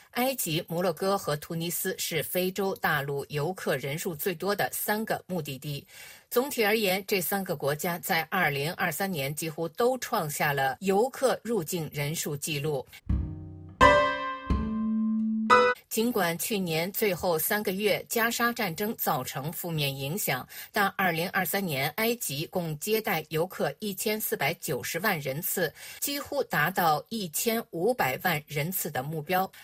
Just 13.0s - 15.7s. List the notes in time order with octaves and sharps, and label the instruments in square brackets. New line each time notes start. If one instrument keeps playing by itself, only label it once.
[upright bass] F#2 D#3
[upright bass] C#4 [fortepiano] C5 D5 B5
[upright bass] A3
[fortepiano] B4 D#6 E6